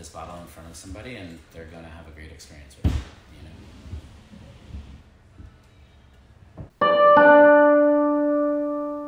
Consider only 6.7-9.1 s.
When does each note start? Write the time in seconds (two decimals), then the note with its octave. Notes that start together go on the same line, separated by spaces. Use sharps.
6.81 D5
7.16 D4